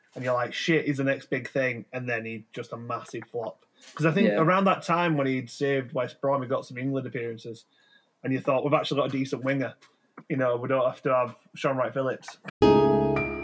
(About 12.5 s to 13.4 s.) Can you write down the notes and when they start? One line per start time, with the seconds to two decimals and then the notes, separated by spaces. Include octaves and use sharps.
12.62 C#2 A3 D#4 G#4
13.16 D7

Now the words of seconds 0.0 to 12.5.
And you're like, shit, he's the next big thing. And then he just a massive flop. Because I think Yeah. around that time when he'd saved West Brom, he got some England appearances. And you thought, we've actually got a decent winger. You know, we don't have to have Shaun Wright Phillips.